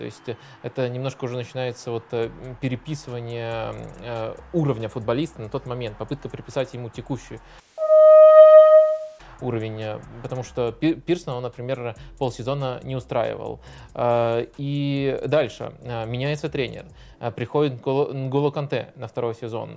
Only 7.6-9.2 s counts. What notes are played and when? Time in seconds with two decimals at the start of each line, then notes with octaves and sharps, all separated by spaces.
7.81 D#5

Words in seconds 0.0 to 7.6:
То есть это немножко уже начинается вот переписывание уровня футболиста на тот момент, попытка приписать ему текущий